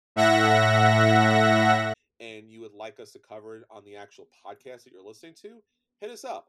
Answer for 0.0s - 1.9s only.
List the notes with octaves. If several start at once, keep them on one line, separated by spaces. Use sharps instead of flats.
A2 E5 F#5 A#6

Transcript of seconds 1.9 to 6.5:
and you would like us to cover it on the actual podcast that you're listening to, hit us up.